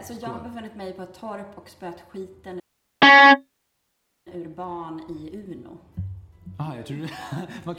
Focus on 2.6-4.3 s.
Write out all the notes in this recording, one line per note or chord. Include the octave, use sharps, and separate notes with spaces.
C#4